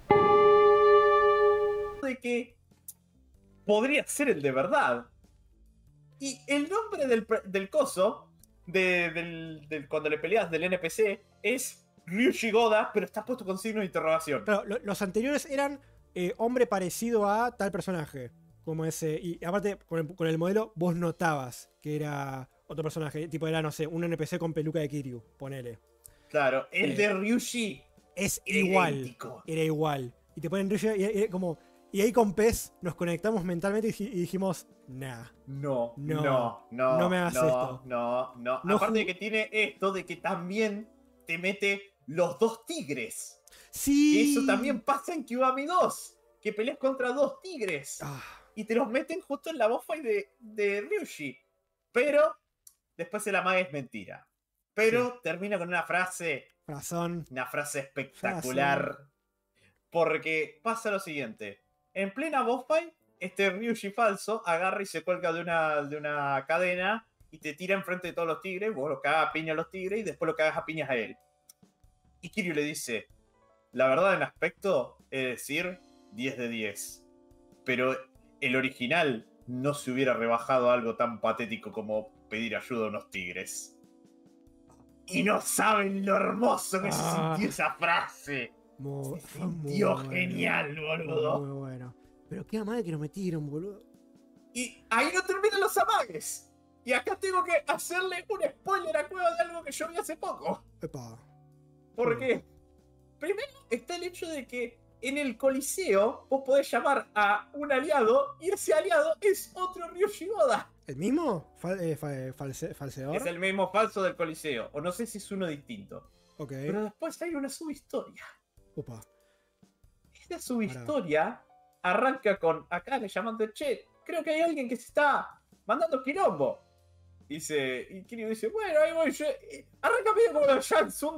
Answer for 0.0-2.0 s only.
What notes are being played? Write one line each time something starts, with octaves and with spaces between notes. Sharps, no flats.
G#4 D5